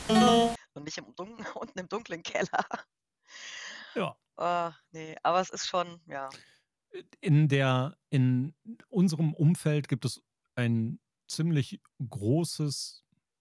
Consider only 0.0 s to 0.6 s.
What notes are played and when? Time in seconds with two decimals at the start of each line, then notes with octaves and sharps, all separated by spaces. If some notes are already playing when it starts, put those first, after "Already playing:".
0.09 A3
0.15 F#4
0.21 B3
0.27 A#3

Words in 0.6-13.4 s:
und nicht im Dun unten im dunklen Keller. Ja. Äh, nee, aber es ist schon, ja. In der, in unserem Umfeld gibt es ein ziemlich großes